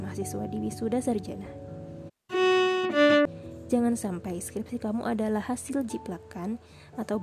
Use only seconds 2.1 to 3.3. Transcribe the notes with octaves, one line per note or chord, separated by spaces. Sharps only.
F#4
D4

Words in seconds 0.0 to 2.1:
mahasiswa di wisuda sarjana.